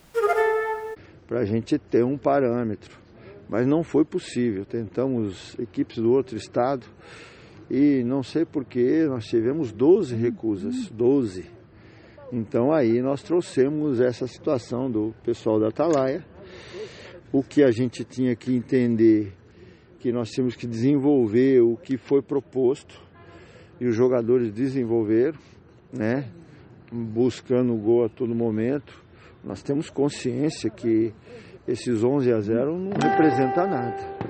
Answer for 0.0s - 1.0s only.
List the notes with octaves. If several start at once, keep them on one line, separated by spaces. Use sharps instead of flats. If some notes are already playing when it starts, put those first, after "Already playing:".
A#4
G#4
F5
A4